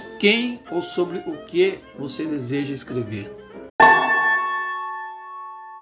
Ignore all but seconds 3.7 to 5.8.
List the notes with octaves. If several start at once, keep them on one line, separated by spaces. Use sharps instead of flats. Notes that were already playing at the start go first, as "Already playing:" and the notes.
A5 C#6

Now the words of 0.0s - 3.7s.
quem ou sobre o que você deseja escrever?